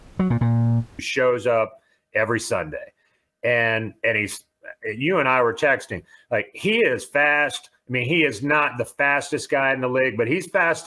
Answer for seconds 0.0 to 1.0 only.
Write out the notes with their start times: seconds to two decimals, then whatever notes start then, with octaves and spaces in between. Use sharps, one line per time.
0.19 F#3
0.30 A#2
0.41 A#2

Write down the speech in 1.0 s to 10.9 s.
shows up every Sunday. And and he's you and I were texting, like he is fast. I mean, he is not the fastest guy in the league, but he's fast